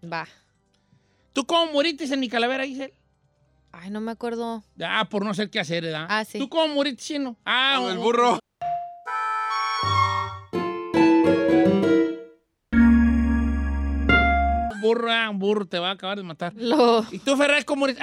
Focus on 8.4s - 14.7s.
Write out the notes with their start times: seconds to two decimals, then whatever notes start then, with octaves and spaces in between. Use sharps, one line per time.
8.61 F5
9.07 A4 B4 G5
9.51 C#6
9.83 G2 G3 A#5
10.53 F4 A4
10.94 E4 B4 A5
11.24 G#4 A#4 C#5
11.48 E4 B4 C#5 F#5
11.65 G3
11.82 E4 A#4
12.73 C#2 A#3 C#4 G#6
14.09 F5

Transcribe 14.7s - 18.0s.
Un burro, ah, un burro te va a acabar de matar. Lo... ¿Y tú, Ferraz, cómo moriste?